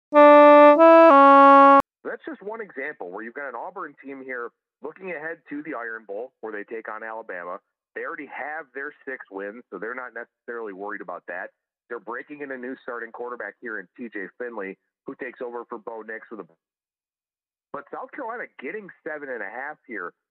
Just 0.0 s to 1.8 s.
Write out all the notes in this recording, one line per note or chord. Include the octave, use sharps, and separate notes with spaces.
D4
E4
C#4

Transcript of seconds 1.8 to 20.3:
So that's just one example where you've got an Auburn team here looking ahead to the Iron Bowl where they take on Alabama. They already have their six wins, so they're not necessarily worried about that. They're breaking in a new starting quarterback here in TJ Finley, who takes over for Bo Nix with a. But South Carolina getting seven and a half here